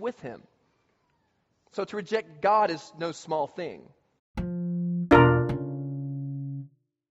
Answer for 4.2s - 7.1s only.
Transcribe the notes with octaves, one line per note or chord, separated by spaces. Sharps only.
F3
E2 B2 D4 F4 A#4
C#3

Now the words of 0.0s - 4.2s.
with Him. So to reject God is no small thing.